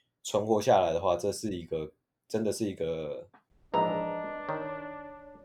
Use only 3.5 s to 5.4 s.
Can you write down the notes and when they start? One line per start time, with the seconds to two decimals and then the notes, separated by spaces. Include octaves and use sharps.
3.74 A#1 G#2 E3 D4 B4 D#5 A#5
4.49 D#3 C#5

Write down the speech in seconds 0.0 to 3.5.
存活下来的话，这是一个真的是一个